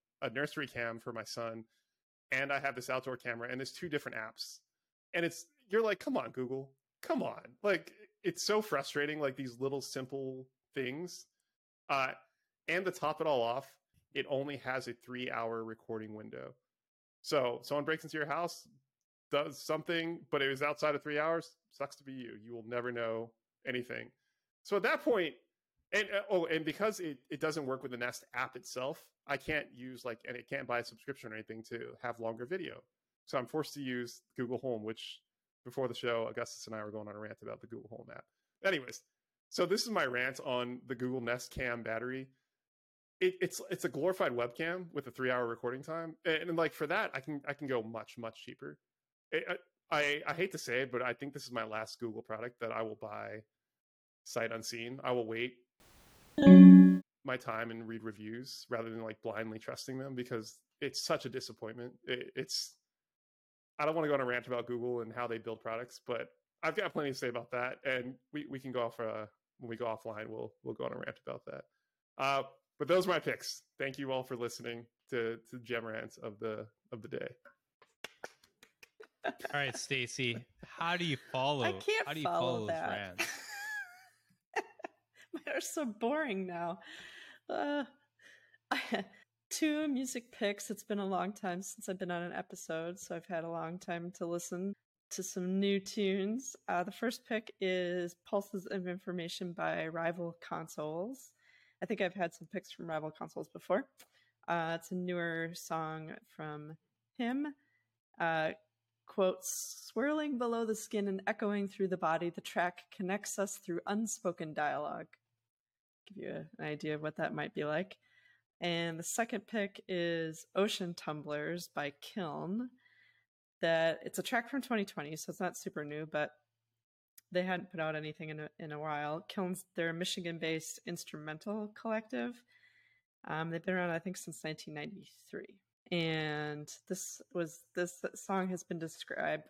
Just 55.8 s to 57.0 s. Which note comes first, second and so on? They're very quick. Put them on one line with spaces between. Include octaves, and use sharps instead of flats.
D4 C#4 F#3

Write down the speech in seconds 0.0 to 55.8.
a nursery cam for my son, and I have this outdoor camera, and there's two different apps. And it's you're like, come on, Google, come on! Like it's so frustrating, like these little simple things. Uh, and to top it all off, it only has a three hour recording window. So someone breaks into your house, does something, but it was outside of three hours, sucks to be you. You will never know anything. So at that point, and uh, oh, and because it, it doesn't work with the Nest app itself, I can't use like, and it can't buy a subscription or anything to have longer video. So I'm forced to use Google Home, which before the show, Augustus and I were going on a rant about the Google Home app. Anyways, so this is my rant on the Google Nest Cam battery it, it's it's a glorified webcam with a three hour recording time, and, and, like for that, I can I can go much much cheaper. It, I I hate to say it, but I think this is my last Google product that I will buy sight unseen. I will wait